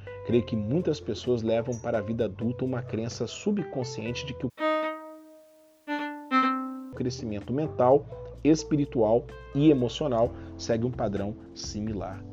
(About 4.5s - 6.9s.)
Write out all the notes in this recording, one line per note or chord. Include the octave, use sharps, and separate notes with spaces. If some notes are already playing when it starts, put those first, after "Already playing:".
D#4
D4
C4